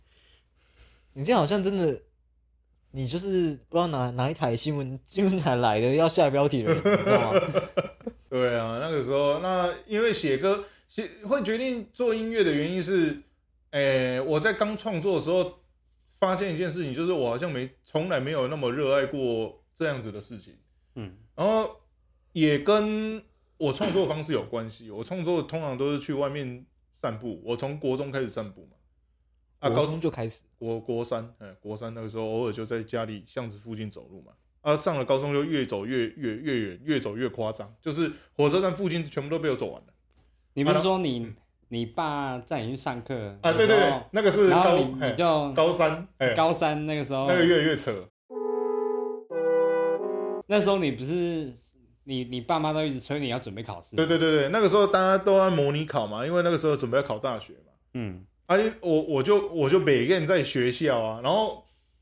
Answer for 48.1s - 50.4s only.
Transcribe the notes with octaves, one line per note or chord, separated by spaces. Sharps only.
B3 G#4 A4
E3 G3 G4 B4
G3 G#3 C4 F#4 G#4